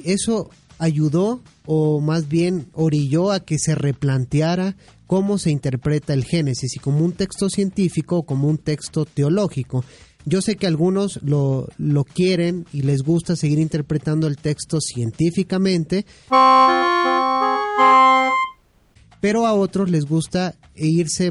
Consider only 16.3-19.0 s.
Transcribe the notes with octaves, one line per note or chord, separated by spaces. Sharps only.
C4 C#6
F4
C4
G#4
C4 C6